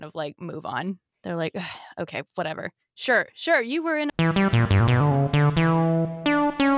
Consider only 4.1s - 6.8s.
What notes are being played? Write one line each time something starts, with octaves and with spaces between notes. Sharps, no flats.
E3
G3
A#2
G2
A#2
B2
D3
C#3
D3
E3
D4
C#4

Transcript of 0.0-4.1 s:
of like move on. They're like, okay, whatever. Sure, sure, you were in